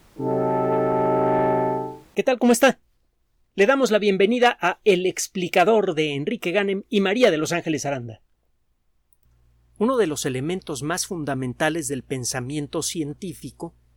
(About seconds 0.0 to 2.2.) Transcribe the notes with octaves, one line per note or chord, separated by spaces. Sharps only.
C3 F#3 D#4 G4 A4